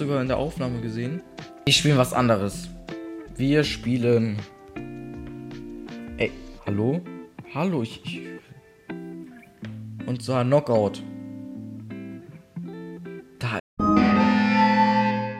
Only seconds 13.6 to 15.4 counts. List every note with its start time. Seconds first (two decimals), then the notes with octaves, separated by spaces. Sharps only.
13.79 G#3 D#4 D#6
13.97 F#2 B3 D4
14.16 C5 A5 A#5